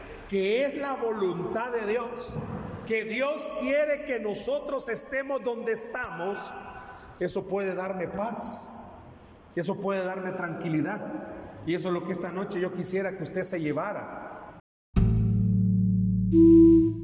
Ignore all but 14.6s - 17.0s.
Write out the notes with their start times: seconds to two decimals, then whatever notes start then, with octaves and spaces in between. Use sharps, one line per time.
14.96 A1 F#3
16.32 E4